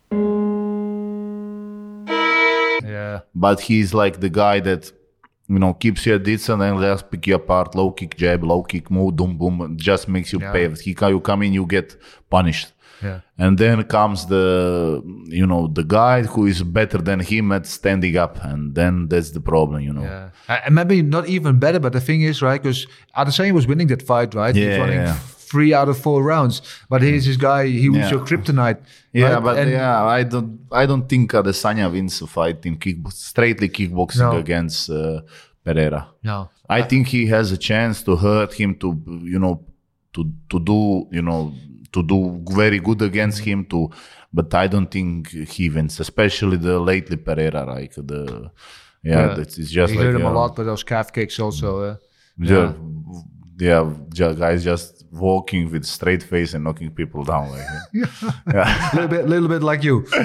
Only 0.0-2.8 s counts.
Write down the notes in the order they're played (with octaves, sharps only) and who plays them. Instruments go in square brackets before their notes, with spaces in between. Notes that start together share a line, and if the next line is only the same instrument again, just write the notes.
[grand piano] G#3
[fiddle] E4 A#4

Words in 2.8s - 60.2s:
Yeah. But he's like the guy that, you know, keeps you at distance and just pick you apart. Low kick, jab, low kick, move, boom, boom, just makes you Yeah. pay. He you come in, you get punished. Yeah. And then comes the, you know, the guy who is better than him at standing up, and then that's the problem, you know. Yeah. And maybe not even better, but the thing is, right, because Adesanya was winning that fight, right? he was running yeah. Three out of four rounds. But here's this guy, he was Yeah. your kryptonite. Yeah, right? but And- yeah, I don't, I don't think Adesanya wins a fight in kick, straightly kickboxing No. against uh, Pereira. No. I think he has a chance to hurt him to you know to to do you know to do very good against him to but I don't think he wins especially the lately Pereira like the yeah, that's it's just He like hurt him a uh, lot with those calf kicks also. Uh, yeah, yeah, ju- guys just walking with straight face and knocking people down like yeah little bit, little bit like you.